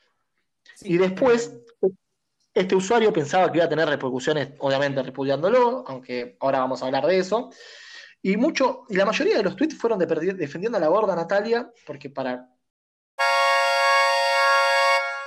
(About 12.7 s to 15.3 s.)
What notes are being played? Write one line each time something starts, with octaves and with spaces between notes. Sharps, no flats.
C#5 F5 G#5 A#5 C#6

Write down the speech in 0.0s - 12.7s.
Sí, Y después, este usuario pensaba que iba a tener repercusiones, obviamente repudiándolo, aunque ahora vamos a hablar de eso. Y mucho, y la mayoría de los tweets fueron de defendiendo a la gorda Natalia, porque para